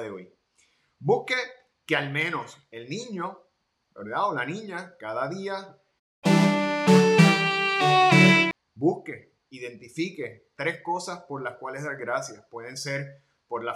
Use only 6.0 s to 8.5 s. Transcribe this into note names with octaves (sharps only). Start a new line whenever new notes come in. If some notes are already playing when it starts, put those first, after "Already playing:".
E3 G3 D4
D3 F#3 A4
E3 G3 G4
D3 F#4
D3 F#3 E4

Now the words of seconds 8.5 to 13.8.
busque, identifique tres cosas por las cuales dar gracias. Pueden ser por la